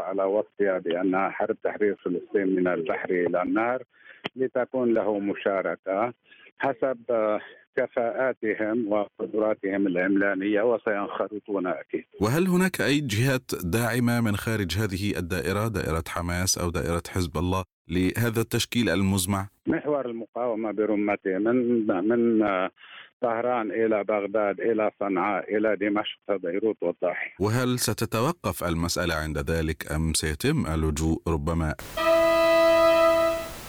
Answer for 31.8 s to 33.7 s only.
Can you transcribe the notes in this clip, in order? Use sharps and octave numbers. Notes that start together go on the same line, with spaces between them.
E4 D#5 E5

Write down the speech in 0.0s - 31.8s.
على وصفها بأنها حرب تحرير فلسطين من البحر إلى النهر لتكون له مشاركة. حسب كفاءاتهم وقدراتهم العملانية وسينخرطون أكيد. وهل هناك أي جهات داعمة من خارج هذه الدائرة دائرة حماس أو دائرة حزب الله لهذا التشكيل المزمع؟ محور المقاومة برمته من من طهران إلى بغداد إلى صنعاء إلى دمشق بيروت والضاحيه. وهل ستتوقف المسألة عند ذلك أم سيتم اللجوء ربما